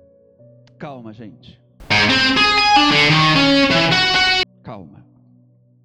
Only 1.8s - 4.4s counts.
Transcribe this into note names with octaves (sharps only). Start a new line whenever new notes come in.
G#2
C4
G#4
G#5
D4
D3
D#3
C#4
E3
F#4
F#4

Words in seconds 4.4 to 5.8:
calma.